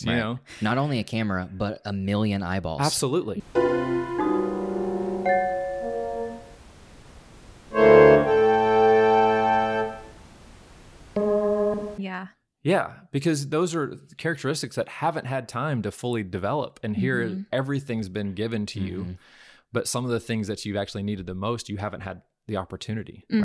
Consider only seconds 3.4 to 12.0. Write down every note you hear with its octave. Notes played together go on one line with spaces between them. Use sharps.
C3 F4 B4
A#2 F#3 G3 D#4 F#4 D#6
C#5 F#5 A6
A#3
D2 E3 A3 A#3 C5 C#5
A2 A4 G5
G#3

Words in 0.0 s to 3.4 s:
You know, not only a camera but a million eyeballs absolutely.